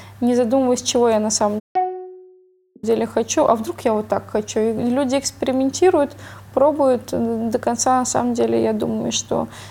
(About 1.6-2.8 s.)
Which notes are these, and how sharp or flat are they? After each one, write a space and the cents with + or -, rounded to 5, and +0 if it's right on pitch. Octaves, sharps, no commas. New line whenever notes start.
F#4 -5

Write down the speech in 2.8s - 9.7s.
деле хочу, а вдруг я вот так хочу. И люди экспериментируют, пробуют э, до конца. На самом деле, я думаю, что